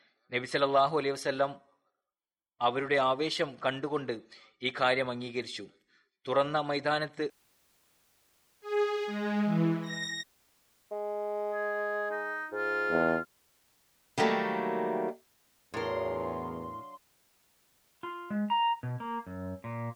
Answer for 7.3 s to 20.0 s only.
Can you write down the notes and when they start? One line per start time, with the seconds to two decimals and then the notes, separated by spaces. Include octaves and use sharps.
8.61 G#4
9.06 G#3
9.45 E3
9.81 A#6
10.91 G#3
11.52 G#4
12.10 D#4
12.52 G#2 F4
12.91 E2
14.18 D#3 F#3 G3 A3 A#3
15.74 E2 A2 F#3 D4 F4 A#4 C6
18.03 F4
18.30 G#3
18.50 A#5
18.83 B2
19.00 A#3
19.27 F#2
19.64 A#2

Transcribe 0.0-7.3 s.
നബി സല്ലല്ലാഹു അലൈഹി വസല്ലം അവരുടെ ആവേശം കണ്ടുകൊണ്ട് ഈ കാര്യം അംഗീകരിച്ചു. തുറന്ന മൈതാനത്ത്